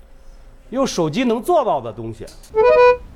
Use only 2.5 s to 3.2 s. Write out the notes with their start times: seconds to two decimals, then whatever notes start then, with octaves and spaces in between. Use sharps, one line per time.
2.56 A4
2.63 B4
2.69 D#5
2.76 B4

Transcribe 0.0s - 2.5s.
用手机能做到的东西，